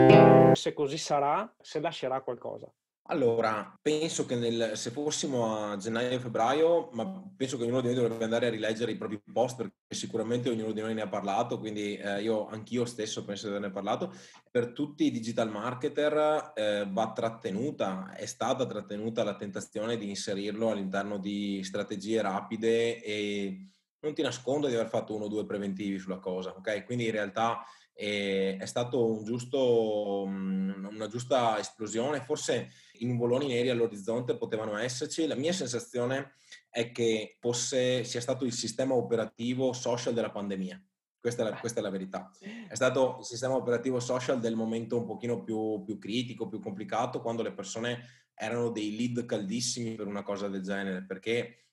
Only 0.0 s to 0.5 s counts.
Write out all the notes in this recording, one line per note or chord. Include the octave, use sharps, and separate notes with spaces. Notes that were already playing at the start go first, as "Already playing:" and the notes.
Already playing: C3 E4
E3 G#3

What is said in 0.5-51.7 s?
se così sarà, se lascerà qualcosa. Allora, penso che nel, se fossimo a gennaio-febbraio, ma penso che ognuno di noi dovrebbe andare a rileggere i propri post perché sicuramente ognuno di noi ne ha parlato, quindi eh, io anch'io stesso penso di averne parlato. Per tutti i digital marketer eh, va trattenuta, è stata trattenuta la tentazione di inserirlo all'interno di strategie rapide e non ti nascondo di aver fatto uno o due preventivi sulla cosa, ok? Quindi in realtà è stato un giusto, mm, una giusta esplosione, forse i nuvoloni neri all'orizzonte potevano esserci, la mia sensazione è che fosse, sia stato il sistema operativo social della pandemia. Questa è, la, questa è la verità. È stato il sistema operativo social del momento un pochino più, più critico, più complicato, quando le persone erano dei lead caldissimi per una cosa del genere, perché